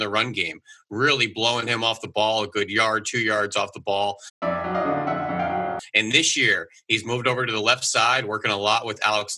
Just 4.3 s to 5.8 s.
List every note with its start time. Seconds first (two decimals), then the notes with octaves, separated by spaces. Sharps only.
4.42 F2 D5 E5
4.64 F#3
4.74 D#5 F5
4.85 D3
5.07 F2 E5 F#5
5.29 F2
5.39 F5 G5
5.50 F#3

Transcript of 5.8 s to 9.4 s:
And this year, he's moved over to the left side, working a lot with Alex